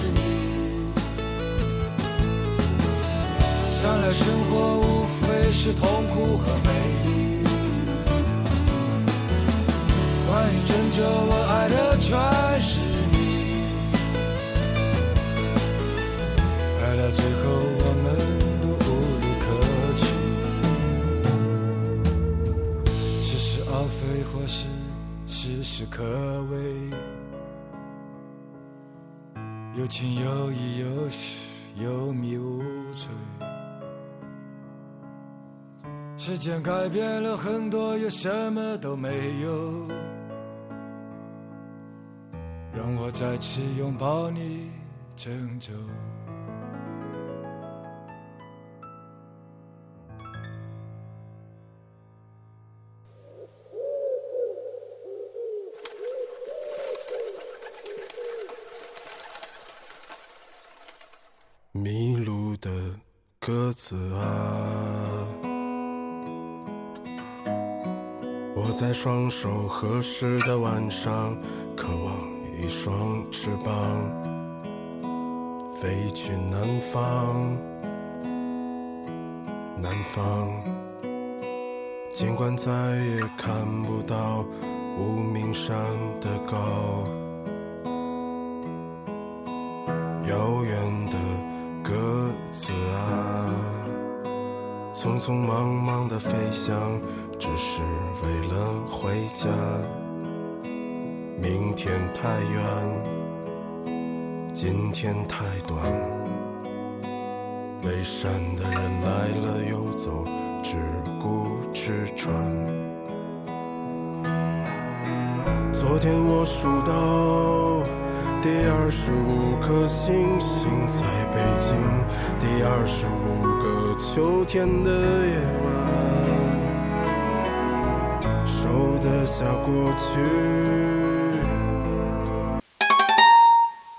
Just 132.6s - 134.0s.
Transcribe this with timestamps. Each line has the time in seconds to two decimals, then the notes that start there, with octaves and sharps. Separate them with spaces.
132.81 G#5
132.90 C#6
132.99 G5
133.09 A5
133.18 A#5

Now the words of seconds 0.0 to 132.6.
你。想来生活无非是痛苦和美丽。着，我爱的全是你。爱到最后，我们都无路可去。是是而非，或是事事可畏。有情有义，有时有迷无醉。时间改变了很多，又什么都没有。让我再次拥抱你，郑州。迷路的鸽子啊，我在双手合十的晚上，一双翅膀，飞去南方，南方。尽管再也看不到无名山的高，遥远的鸽子啊，匆匆忙忙的飞翔，只是为了回家。明天太远，今天太短。背山的人来了又走，只顾吃穿。昨天我数到第二十五颗星星在北京，第二十五个秋天的夜晚，收得下过去。